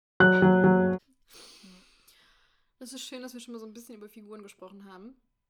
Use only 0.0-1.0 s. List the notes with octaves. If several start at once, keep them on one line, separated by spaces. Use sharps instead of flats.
F#3 F#6
F#3
F#3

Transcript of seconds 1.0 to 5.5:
Das ist schön, dass wir schon mal so ein bisschen über Figuren gesprochen haben.